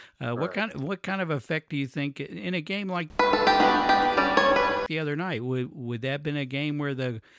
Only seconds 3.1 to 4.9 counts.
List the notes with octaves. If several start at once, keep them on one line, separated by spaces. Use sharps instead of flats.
B4
A4
G4
E3 B3 D4 F#4
G4
G3 C#4 D5
C#5
B4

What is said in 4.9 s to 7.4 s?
the other night would would that been a game where the